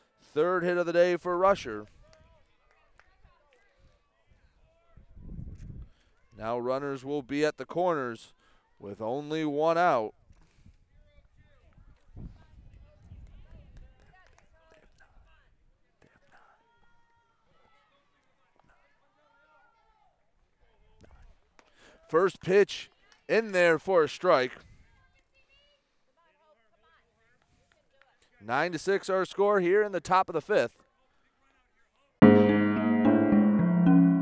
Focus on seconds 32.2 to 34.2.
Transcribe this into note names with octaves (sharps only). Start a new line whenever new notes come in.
G#2 A#3
D#4
A#3
A2 D4
G#3
F3
C#4